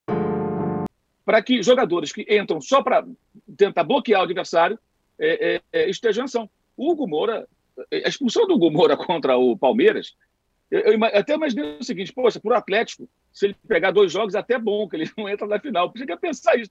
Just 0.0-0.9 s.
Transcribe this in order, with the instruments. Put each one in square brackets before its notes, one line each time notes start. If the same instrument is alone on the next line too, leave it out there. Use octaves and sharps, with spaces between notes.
[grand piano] G2 D3 F3 A3 [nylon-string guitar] G#3
[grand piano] G2 D3 F3 A3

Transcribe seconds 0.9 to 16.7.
para que jogadores que entram só para tentar bloquear o adversário é, é, é, estejam em ação. O Hugo Moura, a expulsão do Hugo Moura contra o Palmeiras, eu, eu até imaginei o seguinte, poxa, para o Atlético, se ele pegar dois jogos, é até bom que ele não entra na final. Podia que pensar isso.